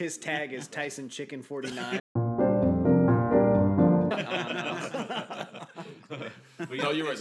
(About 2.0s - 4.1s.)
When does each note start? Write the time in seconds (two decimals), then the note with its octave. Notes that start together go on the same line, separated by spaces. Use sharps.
2.15 A#2
2.38 G3 D4 G4 C5
2.62 F2
2.85 C3 F3 D4 A#4
3.08 A#2
3.31 G3 A#3 D4 A#4
3.54 G2
3.77 D3 F3 A#3 D4